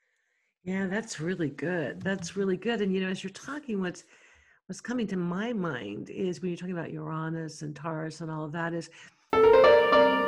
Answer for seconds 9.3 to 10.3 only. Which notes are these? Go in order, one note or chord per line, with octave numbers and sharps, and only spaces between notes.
A4
A#4
C5
A#4 D5
A#4 D5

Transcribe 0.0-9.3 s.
Yeah, that's really good. That's really good. And you know, as you're talking, what's what's coming to my mind is when you're talking about Uranus and Taurus and all of that is,